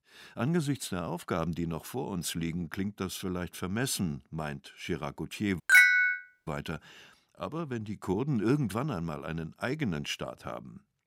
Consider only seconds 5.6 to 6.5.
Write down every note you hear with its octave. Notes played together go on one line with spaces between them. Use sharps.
F#6 G6 B6 C#7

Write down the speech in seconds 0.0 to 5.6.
Angesichts der Aufgaben, die noch vor uns liegen, klingt das vielleicht vermessen, meint Chirac Gauthier